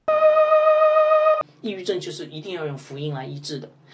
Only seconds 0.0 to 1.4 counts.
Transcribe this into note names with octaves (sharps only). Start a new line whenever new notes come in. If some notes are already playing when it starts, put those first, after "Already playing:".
D#5